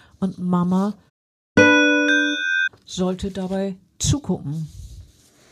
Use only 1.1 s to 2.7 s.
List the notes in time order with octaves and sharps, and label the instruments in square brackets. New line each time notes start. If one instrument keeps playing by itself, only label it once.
[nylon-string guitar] D4 B4 [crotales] F#6 D#7
[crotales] G6